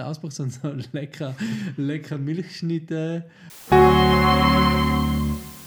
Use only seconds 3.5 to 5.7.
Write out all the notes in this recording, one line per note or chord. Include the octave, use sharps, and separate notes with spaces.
D2 F#3 C4 F#4 G#5 C6